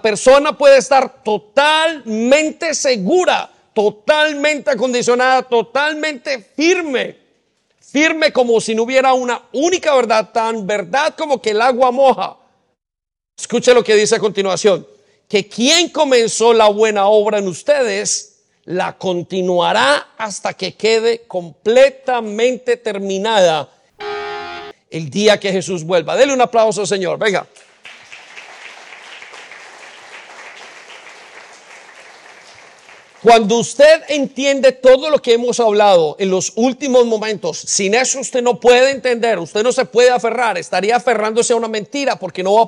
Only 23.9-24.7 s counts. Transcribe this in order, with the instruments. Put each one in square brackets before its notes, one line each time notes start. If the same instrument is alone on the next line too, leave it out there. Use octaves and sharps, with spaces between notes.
[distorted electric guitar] F4 G5 [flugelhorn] G#4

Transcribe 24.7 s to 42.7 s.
el día que Jesús vuelva. Dele un aplauso, Señor. Venga. Cuando usted entiende todo lo que hemos hablado en los últimos momentos, sin eso usted no puede entender, usted no se puede aferrar, estaría aferrándose a una mentira porque no va a